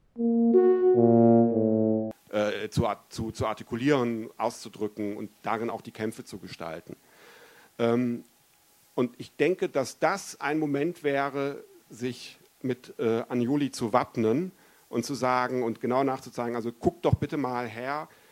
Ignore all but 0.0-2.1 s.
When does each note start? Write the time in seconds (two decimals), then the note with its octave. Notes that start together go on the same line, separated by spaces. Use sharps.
0.18 A#3
0.54 F#4
0.96 A#2
1.52 A2